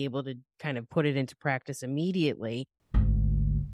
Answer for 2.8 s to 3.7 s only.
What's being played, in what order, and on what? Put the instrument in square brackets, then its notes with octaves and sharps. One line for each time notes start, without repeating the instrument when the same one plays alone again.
[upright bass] G#1 D2